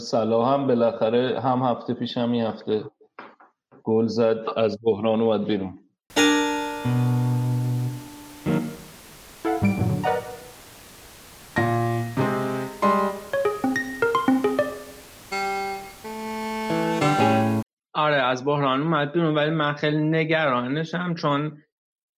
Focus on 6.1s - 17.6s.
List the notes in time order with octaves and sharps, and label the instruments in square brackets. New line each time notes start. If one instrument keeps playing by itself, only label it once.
[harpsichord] D4 A#4 G#5
[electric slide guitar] B2
D#3 F#3 A#3
[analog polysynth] E4 A4 F5 F#5
G#2 G3 D7
E2 G2 A#2 F#3
D3 F#3
A#4 B4 D5 D#5 F#5 A#5
[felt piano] A#2 A#6
C3 G#3 C4
G3 G#3 C6
[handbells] C#5
G#4
C4
A#6
A#4
C6
C4
G#4
D5
[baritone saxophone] G3
A3
[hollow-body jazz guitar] E3
[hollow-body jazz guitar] D3 [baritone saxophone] G3
[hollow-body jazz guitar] A2 C#4 G#4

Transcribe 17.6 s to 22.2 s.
آره از بحران اومد بیرون ولی من خیلی نگرانشم چون